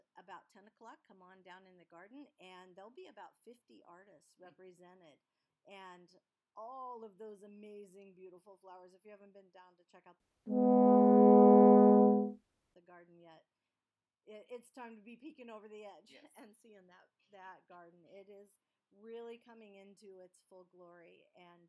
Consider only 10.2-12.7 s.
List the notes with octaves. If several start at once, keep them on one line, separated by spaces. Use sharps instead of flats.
G#3 B3